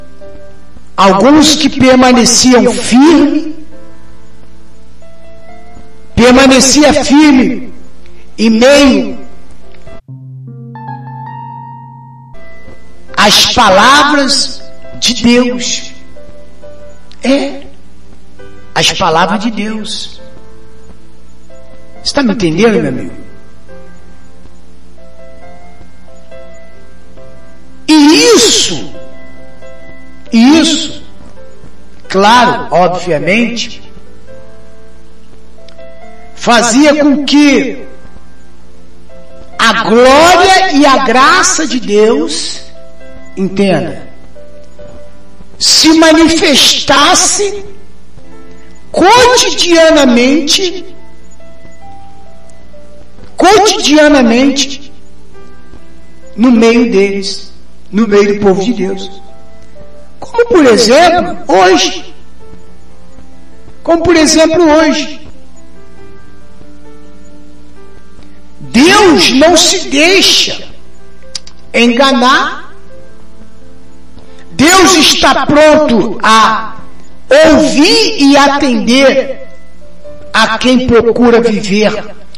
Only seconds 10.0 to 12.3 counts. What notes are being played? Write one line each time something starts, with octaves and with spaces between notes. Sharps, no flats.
C3
A#3
A5
C3 G#5
A5
A#5